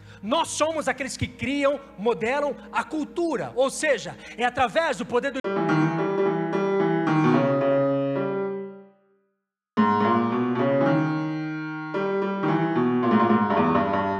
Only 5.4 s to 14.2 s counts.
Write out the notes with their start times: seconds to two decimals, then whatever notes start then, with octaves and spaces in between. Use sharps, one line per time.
5.44 G3
5.56 E3
5.69 D#3
5.81 E3
5.98 G3
6.18 G3
6.25 E3
6.53 G3
6.80 E3
7.07 D#3
7.24 B2
7.34 C#3
7.61 C#3
8.15 G3
9.77 G#2
10.00 G#2
10.04 A#2
10.32 B2
10.55 B2
10.59 C#3
10.81 E3
10.86 D#3
11.94 G3
12.22 G3
12.43 D#3
12.48 E3
12.75 B2
13.03 A#2
13.11 G#2
13.19 A#2
13.29 G#2
13.50 G2
13.57 E2
13.75 G2
13.93 G2